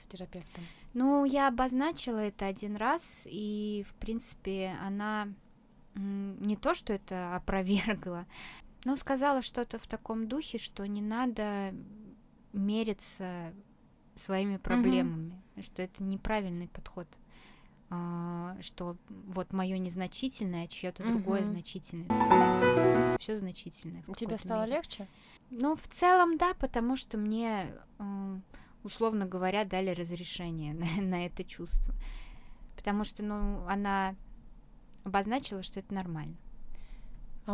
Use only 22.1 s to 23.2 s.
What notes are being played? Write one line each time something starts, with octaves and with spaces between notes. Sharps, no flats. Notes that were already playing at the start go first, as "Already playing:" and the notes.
Already playing: A2 B3 A5
A5
F#3 B3 A5
F#5
B2 B4
E4
F#4
B3